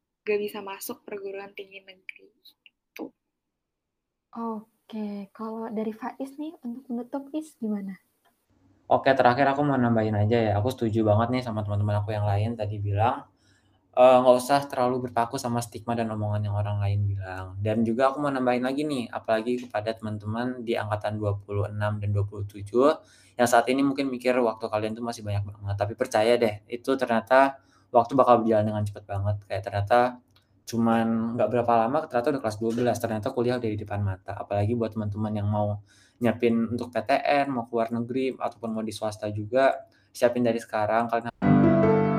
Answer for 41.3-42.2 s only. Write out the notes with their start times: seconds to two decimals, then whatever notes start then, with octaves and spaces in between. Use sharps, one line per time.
41.42 G2 B3
41.46 D3
41.63 E4
41.83 A4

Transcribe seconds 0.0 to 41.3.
gak bisa masuk perguruan tinggi negeri gitu. Oke, kalau dari Faiz nih untuk menutup is gimana? Oke, terakhir aku mau nambahin aja ya. Aku setuju banget nih sama teman-teman aku yang lain tadi bilang nggak usah terlalu berpaku sama stigma dan omongan yang orang lain bilang. Dan juga aku mau nambahin lagi nih, apalagi kepada teman-teman di angkatan 26 dan 27 yang saat ini mungkin mikir waktu kalian tuh masih banyak banget, tapi percaya deh, itu ternyata waktu bakal berjalan dengan cepat banget. Kayak ternyata cuman nggak berapa lama ternyata udah kelas 12, ternyata kuliah udah di depan mata. Apalagi buat teman-teman yang mau nyiapin untuk PTN, mau keluar negeri ataupun mau di swasta juga, siapin dari sekarang, kalian